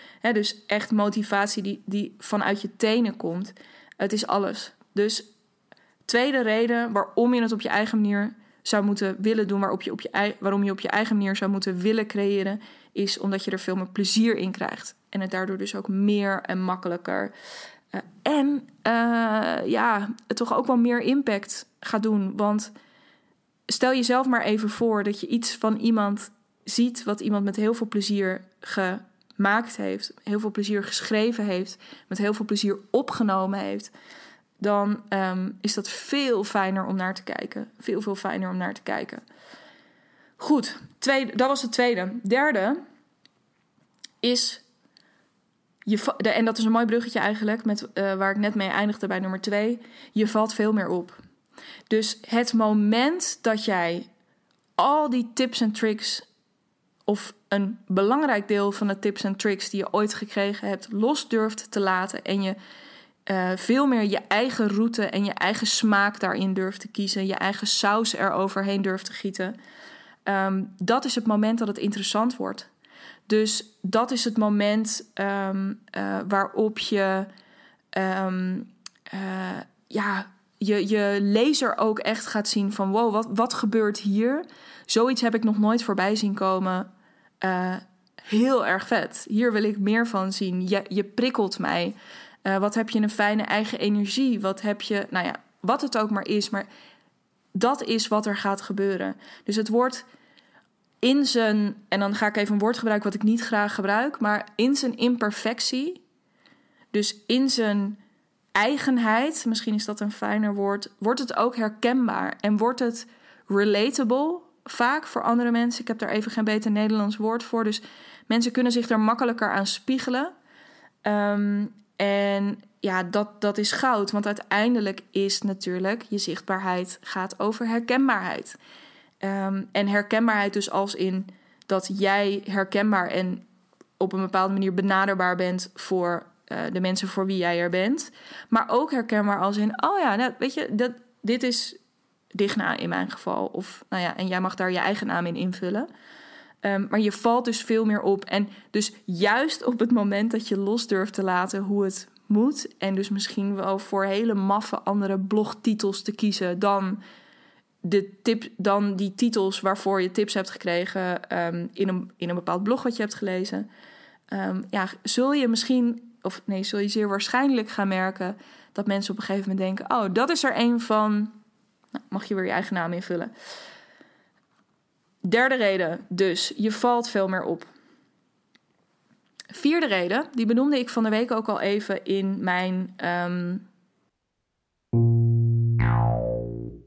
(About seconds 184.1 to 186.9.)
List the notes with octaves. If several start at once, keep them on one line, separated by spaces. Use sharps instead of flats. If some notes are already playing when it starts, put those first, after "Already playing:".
A#2
A#1